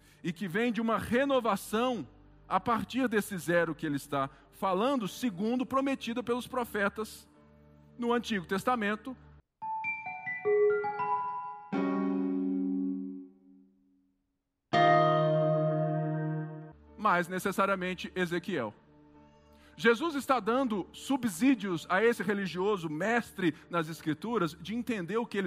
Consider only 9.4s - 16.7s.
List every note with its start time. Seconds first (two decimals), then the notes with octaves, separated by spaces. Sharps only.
9.62 A5
9.84 D7
10.06 F#5
10.26 B6
10.45 G#4
10.70 F6
10.84 G#5
10.99 B5
11.73 G3 C#4 F#4 D#5
14.73 D#3 F4 D#5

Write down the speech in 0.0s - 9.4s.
e que vem de uma renovação a partir desse zero que ele está falando, segundo prometida pelos profetas no Antigo Testamento,